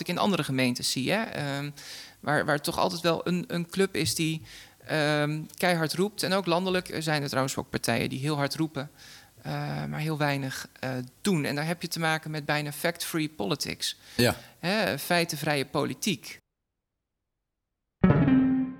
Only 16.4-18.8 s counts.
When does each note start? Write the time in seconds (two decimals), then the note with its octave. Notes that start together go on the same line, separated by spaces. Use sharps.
18.04 F#3
18.10 C#3
18.16 E3
18.21 C#4
18.27 C4